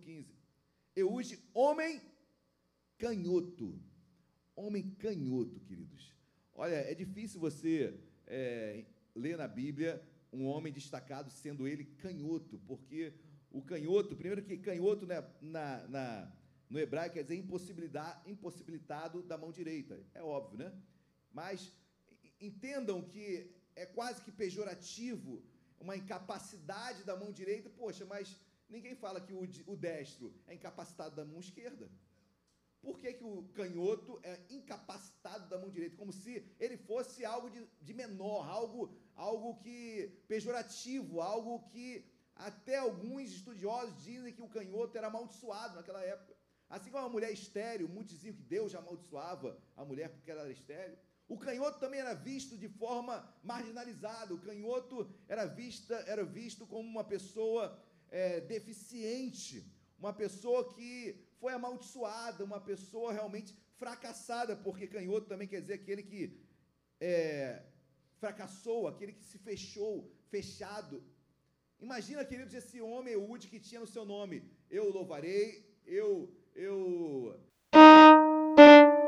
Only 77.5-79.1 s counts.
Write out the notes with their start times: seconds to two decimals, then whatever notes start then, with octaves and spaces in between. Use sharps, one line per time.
77.75 D#4
78.58 D4